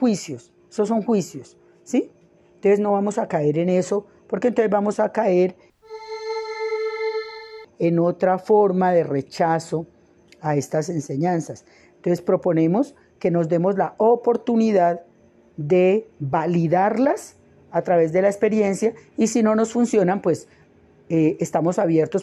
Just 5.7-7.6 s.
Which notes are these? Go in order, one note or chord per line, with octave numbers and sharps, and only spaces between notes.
A4 C7